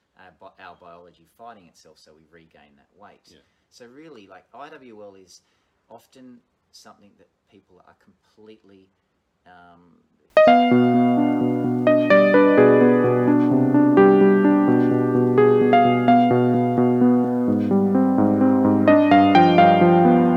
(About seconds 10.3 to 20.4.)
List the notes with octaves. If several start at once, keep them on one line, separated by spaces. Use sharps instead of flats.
D#5
B3 F5
B2
B3
D4
B2
B2
D4 D#5
G3 D5
D4 B4
B2 G#4
B3
B2
D4
C3
D4
G3 G4
G3
D4
B2
B2
B2
B2 G#4
B2
F5
B2
B3 F5
B2
B2
B2
B3
B3
G#2
G3
C4
G#2
C4
G#2
D4 D#5
G2 F5
F3 G5
G2 F5
F3
B3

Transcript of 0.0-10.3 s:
our, our biology fighting itself so we regain that weight. Yeah. So really, like IWL is often something that people are completely, um,